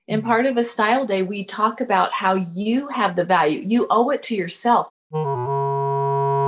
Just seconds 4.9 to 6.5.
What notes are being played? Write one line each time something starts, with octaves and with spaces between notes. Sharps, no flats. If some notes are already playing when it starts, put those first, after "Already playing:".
D#3
C#3
B2
C#3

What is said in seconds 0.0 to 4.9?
In part of a style day, we talk about how you have the value. You owe it to yourself.